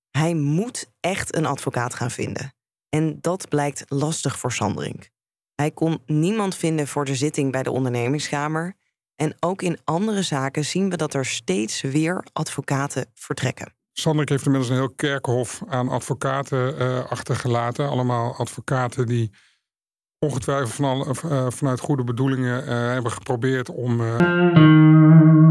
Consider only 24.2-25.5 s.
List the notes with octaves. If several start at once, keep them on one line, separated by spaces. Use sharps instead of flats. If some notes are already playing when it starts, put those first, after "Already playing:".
Already playing: F3
D#3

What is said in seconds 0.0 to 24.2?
Hij moet echt een advocaat gaan vinden. En dat blijkt lastig voor Sanderink. Hij kon niemand vinden voor de zitting bij de ondernemingskamer. En ook in andere zaken zien we dat er steeds weer advocaten vertrekken. Sanderink heeft inmiddels een heel kerkhof aan advocaten uh, achtergelaten. Allemaal advocaten die ongetwijfeld van uh, vanuit goede bedoelingen uh, hebben geprobeerd om,